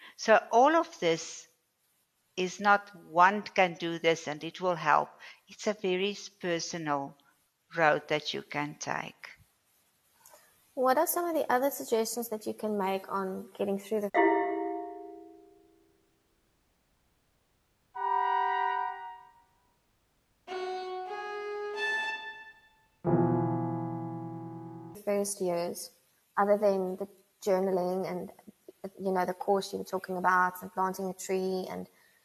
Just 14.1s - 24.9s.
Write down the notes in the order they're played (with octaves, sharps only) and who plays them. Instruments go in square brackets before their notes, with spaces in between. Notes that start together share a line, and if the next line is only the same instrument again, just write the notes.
[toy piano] E4 G4 G#4 E5 F5
[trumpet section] G4 F#5 A#5 B5
[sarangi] F#4
G#4
A5
[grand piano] B2 E3 F3